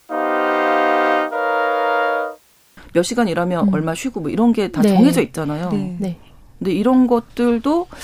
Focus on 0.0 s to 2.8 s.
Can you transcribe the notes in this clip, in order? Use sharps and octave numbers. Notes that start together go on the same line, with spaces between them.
B3 D#4 G4 C5 F5
D#4 A#4 B4 C#5 D#5 F5